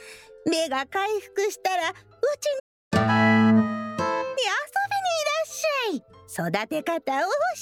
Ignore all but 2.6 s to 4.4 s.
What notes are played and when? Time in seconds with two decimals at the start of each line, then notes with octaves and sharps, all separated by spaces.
2.93 A2 A3 D5
3.08 E5 G#5 B5
3.56 D#5
3.98 E4 A4 C5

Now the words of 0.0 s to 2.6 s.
目が回復したらうちに遊